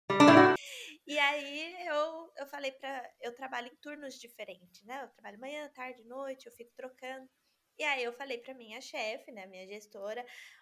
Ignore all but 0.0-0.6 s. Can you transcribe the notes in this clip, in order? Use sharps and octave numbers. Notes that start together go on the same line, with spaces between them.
G3
D4
A2 E4
F#4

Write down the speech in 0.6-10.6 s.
e aí eu, eu falei pra. Eu trabalho em turnos diferentes, né? Eu trabalho manhã, tarde, noite, eu fico trocando. E aí eu falei para minha chefe, né, minha gestora,